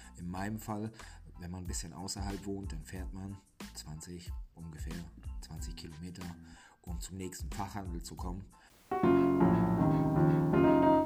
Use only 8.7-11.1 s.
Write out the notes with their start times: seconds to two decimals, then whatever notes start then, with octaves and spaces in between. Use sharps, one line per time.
8.91 F#4
9.03 F#1 F#2 C#3 F#3 F4
9.40 A#1 A2 F#3
9.78 C#2 C3 D#3
10.16 D#2 C#3 F3
10.53 F#1 F#2 C#3 F4
10.63 D#4
10.82 D#4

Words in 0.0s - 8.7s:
In meinem Fall, wenn man ein bisschen außerhalb wohnt, dann fährt man 20, ungefähr 20 Kilometer, um zum nächsten Fachhandel zu kommen